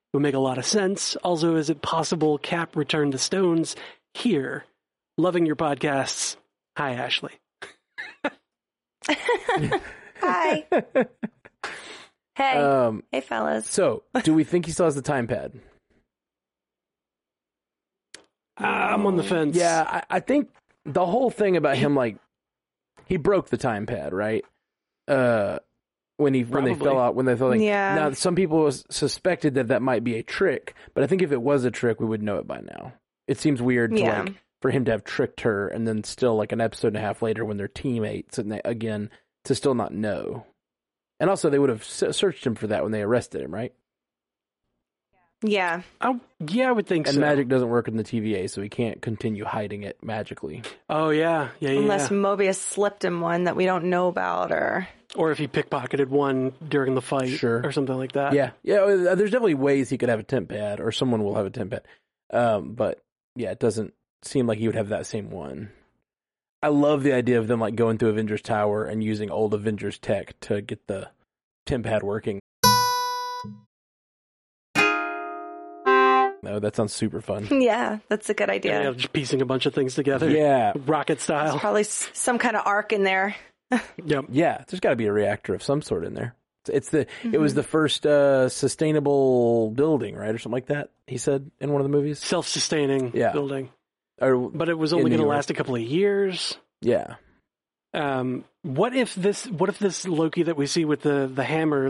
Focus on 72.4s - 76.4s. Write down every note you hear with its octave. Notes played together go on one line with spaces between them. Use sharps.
B4
D#4 F4 G#4
C4 G4